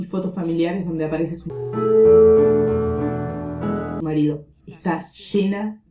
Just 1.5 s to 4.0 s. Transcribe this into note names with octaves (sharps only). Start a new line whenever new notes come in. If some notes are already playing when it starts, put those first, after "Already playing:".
Already playing: B2 G#4
A3 E4 G#4
E2
B2 B3 D4
E2
B2 B3 D4
B2
G#3 B3 E4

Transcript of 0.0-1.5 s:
fotos familiares donde aparece su